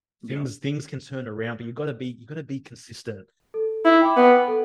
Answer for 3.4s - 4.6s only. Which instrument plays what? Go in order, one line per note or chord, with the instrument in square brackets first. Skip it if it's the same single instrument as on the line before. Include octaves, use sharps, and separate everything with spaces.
[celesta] A4
[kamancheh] E4
[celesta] G5 B5 D6
[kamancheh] B3
[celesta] A4